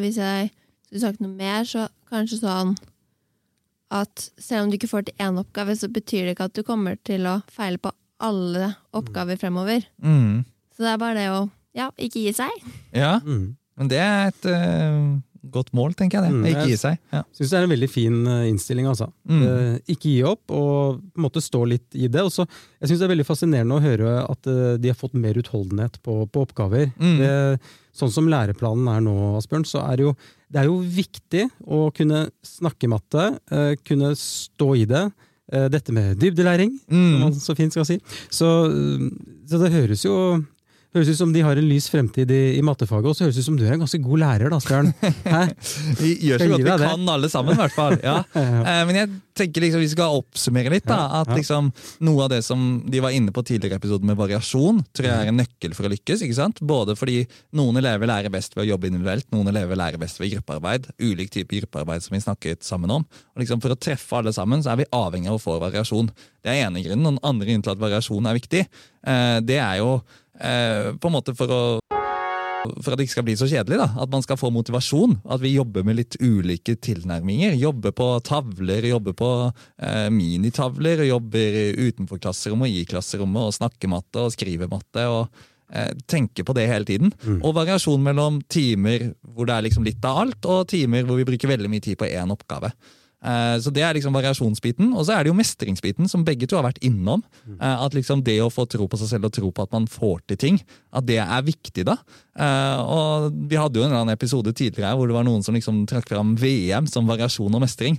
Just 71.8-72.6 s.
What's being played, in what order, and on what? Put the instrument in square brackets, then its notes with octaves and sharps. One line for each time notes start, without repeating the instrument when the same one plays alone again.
[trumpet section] F#4 A#4 C#5 F#5 [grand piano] G#4